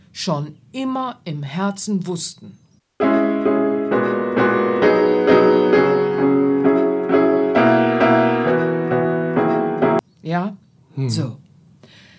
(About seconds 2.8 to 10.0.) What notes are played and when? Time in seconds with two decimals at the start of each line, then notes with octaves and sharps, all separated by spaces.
3.00 G#3 C#4 E4 G#4
3.45 G#3 C#4 E4 G#4
3.91 A#2 G#3 B3 F#4
4.37 A#2 G#3 B3 F#4
4.82 F#3 B3 D#4 G#4
5.27 F#3 B3 D#4 G#4
5.73 C#3 F#3 C#4 G#4
6.18 C#3 F#3 C#4 G#4
6.64 F#3 C#4 E4 G#4
7.09 F#3 C#4 E4 G#4
7.55 B2 A#3 E4
8.00 B2 A#3 E4
8.45 E3 B3 F#4
8.91 E3 B3 F#4
9.36 D#3 F#3 A#3 E4 G#4
9.82 D#3 F#3 A#3 E4 G#4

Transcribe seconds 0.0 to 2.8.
schon immer im Herzen wussten.